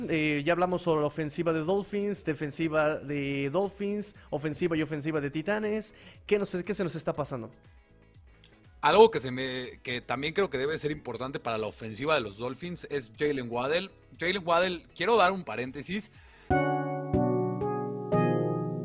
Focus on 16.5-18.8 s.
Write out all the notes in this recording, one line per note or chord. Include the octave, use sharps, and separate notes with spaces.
D3 C#4 D4 F#4 F#5
B2 F#3 D4 F#4
G#4
B2 D#3 F3 G#4 D#5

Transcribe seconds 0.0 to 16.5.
Eh, ya hablamos sobre la ofensiva de Dolphins, defensiva de Dolphins, ofensiva y ofensiva de Titanes. ¿Qué, qué se nos está pasando? Algo que, se me, que también creo que debe ser importante para la ofensiva de los Dolphins es Jalen Waddell. Jalen Waddell, quiero dar un paréntesis.